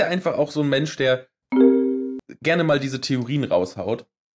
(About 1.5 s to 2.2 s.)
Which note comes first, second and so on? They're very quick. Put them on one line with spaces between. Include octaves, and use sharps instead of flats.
C4 G4 A#4